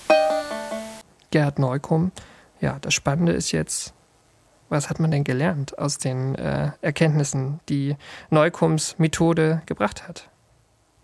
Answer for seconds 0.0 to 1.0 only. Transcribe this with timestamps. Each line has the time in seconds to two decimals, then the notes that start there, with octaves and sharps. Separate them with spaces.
0.10 D4 D#5 G5
0.30 D4
0.51 A3
0.71 A3